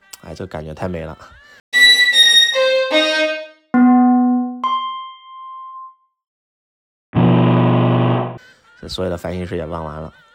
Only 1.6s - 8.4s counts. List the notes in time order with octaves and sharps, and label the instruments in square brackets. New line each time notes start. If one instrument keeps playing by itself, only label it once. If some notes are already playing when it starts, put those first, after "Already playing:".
[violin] B6
A#6
C5
D#4
[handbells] B3
C6
[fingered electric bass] B2 F3